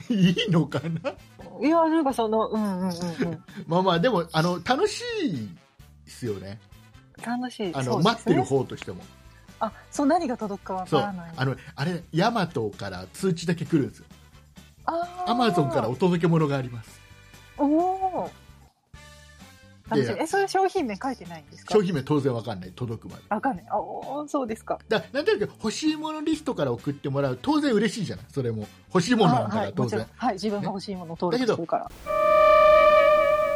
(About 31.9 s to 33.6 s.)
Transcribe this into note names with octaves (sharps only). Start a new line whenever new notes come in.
D5 D#5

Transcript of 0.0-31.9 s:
いいのかな？いや、なんかその、うんうんうんうん。まあまあ、でも、あの、楽しいですよね。楽しい。あの、ね待ってる方としても。あ、そう、何が届くかわ。からない。あの、あれ、ヤマトから通知だけ来るんですよ。あアマゾンからお届け物があります。おおえ、それ商品名書いてないんですか？商品名当然わかんない。届くまで。わかんない。あそうですか。だなんとなく欲しいものリストから送ってもらう。当然嬉しいじゃない？それも。欲しいものなんだかあはい、ら当然。はい、自分が欲しいものを登録してるから。